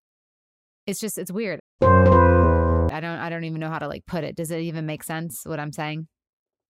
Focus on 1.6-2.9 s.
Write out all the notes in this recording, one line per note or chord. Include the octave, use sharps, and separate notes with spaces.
F#2 C5
C5
F2 B4
E2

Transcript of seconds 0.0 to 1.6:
it's just it's weird.